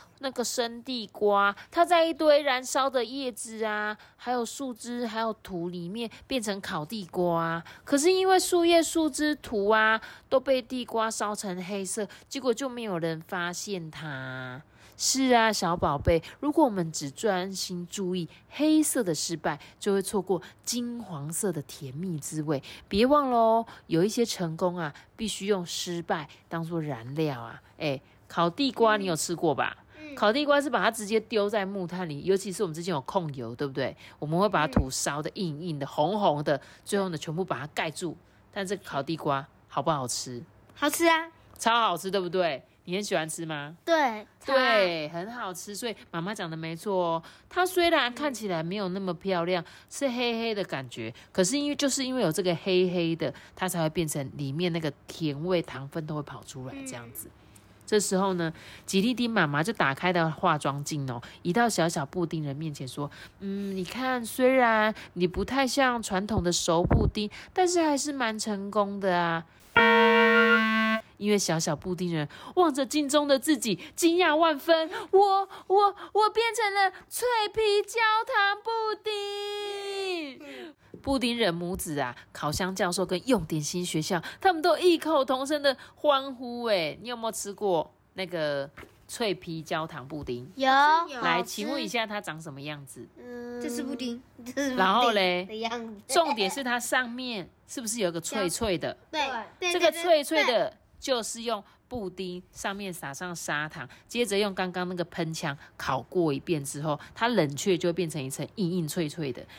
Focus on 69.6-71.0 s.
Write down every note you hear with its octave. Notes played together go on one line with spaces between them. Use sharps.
A3 A#4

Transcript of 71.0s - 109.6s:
因为小小布丁人望着镜中的自己，惊讶万分。我我我变成了脆皮焦糖布丁。布丁人母子啊，烤箱教授跟用点心学校，他们都异口同声的欢呼。哎，你有没有吃过那个脆皮焦糖布丁？有。来，请问一下，它长什么样子？嗯，这是布丁。然后嘞，的样子。重点是它上面是不是有个脆脆的？对，这个脆脆的。就是用布丁上面撒上砂糖，接着用刚刚那个喷枪烤过一遍之后，它冷却就会变成一层硬硬脆脆的。